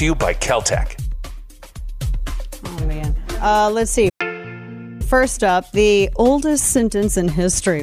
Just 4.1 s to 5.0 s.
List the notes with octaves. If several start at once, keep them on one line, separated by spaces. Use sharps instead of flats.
F3 F4 A4
A#2
A#3